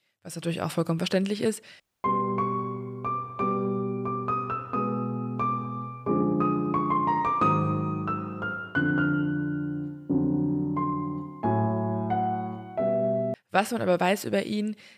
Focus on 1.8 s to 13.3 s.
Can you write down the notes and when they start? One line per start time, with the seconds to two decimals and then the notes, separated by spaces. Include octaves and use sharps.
2.04 B2 G3 C6
2.38 C#6
3.05 D6
3.39 B2 G3 D6
4.05 D6
4.28 D#6
4.50 E6
4.73 B2 G#3 D#6
5.39 D6
6.06 F#2 D3 F3 G#3 D6
6.40 D#6
6.74 C#6
6.90 C6
7.07 A#5
7.25 D6
7.41 G#2 D#3 F#3 D#6
8.08 E6
8.42 F6
8.75 F2 D3 F3 F#6
8.98 F6
10.09 F2 D3 F#3
10.77 C6
11.43 A2 F#3 G#5
12.10 F#5
12.77 B2 G3 E5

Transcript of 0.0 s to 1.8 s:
Was natürlich auch vollkommen verständlich ist.